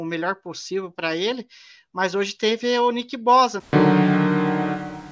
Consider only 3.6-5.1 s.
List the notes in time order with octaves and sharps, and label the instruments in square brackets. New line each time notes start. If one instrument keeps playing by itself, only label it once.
[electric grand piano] D3 D#3 F#3